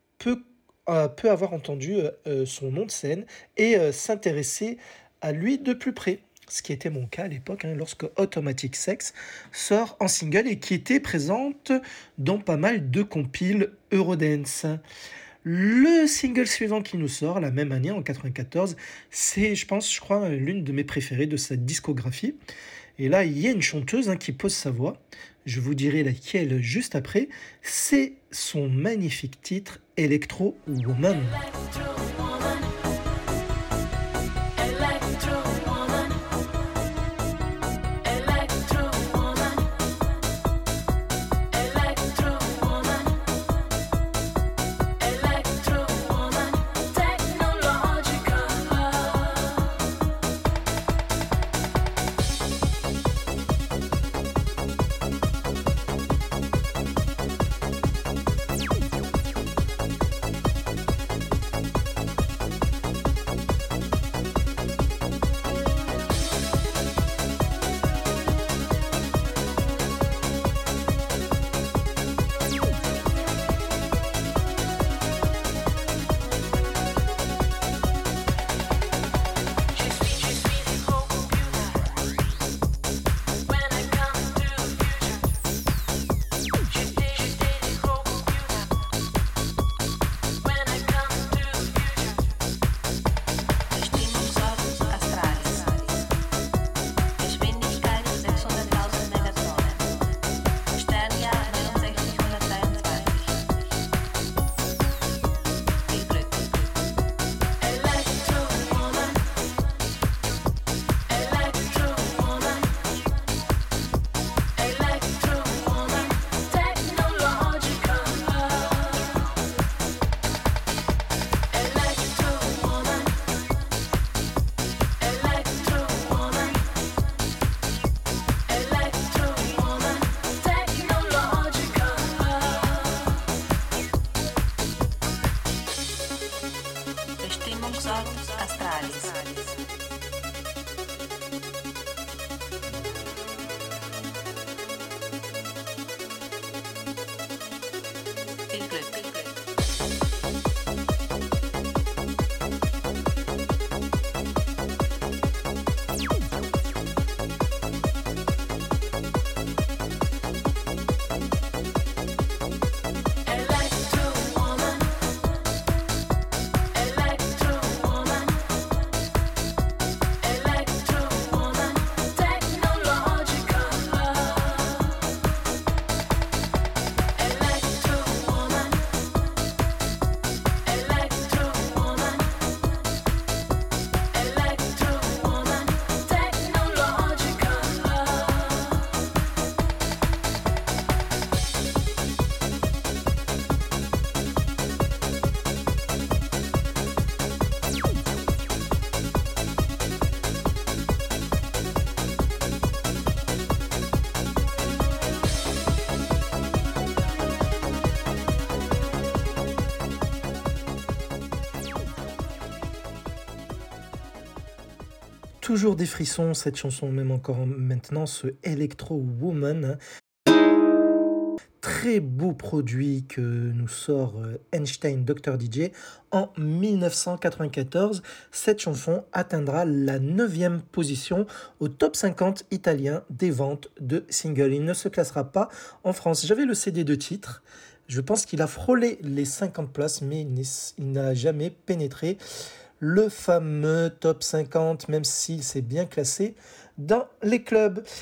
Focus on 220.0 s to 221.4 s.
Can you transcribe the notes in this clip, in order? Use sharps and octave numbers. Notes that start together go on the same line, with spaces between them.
G#3 D#4 E4